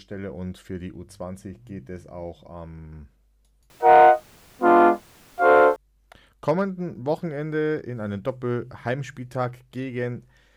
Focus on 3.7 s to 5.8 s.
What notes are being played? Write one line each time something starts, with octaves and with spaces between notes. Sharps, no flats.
F4 A#4 D#5 F#5
G#3 B3 D4 F4
D4 F#4 A4 C5 F5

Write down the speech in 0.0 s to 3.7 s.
Stelle und für die U20 geht es auch am